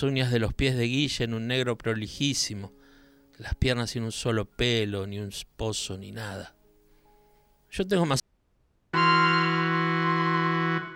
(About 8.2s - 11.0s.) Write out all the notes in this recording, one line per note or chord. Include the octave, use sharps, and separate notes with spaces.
E3 F#4 C6 F6
C6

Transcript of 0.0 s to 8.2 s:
uñas de los pies de Guille en un negro prolijísimo, las piernas sin un solo pelo, ni un pozo, ni nada. Yo tengo más